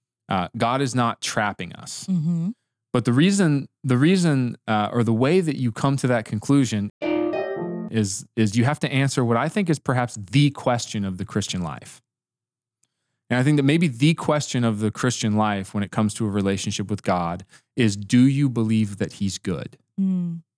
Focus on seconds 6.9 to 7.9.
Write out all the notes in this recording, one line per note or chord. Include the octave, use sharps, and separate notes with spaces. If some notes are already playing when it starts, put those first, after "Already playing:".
D#4 F4 D5
G4 C#5 D#5 E5
F3 A3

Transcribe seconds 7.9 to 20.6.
is is you have to answer what I think is perhaps the question of the Christian life. And I think that maybe the question of the Christian life when it comes to a relationship with God is do you believe that he's good? Mm.